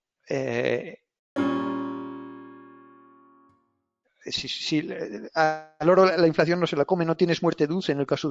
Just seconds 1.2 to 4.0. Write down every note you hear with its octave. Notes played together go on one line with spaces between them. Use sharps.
A#2 G3 C#4